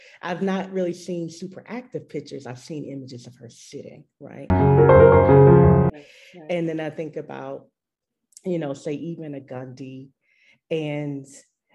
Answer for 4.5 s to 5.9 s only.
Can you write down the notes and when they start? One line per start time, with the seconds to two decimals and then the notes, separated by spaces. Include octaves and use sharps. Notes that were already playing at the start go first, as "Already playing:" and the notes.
Already playing: F#2
4.59 C#3
4.77 F#3 A#4
4.89 C5
4.95 F#2 A#4
5.12 F#2 C5
5.29 C#3
5.47 F3
5.63 F#2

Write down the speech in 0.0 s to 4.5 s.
I've not really seen super active pictures. I've seen images of her sitting, right?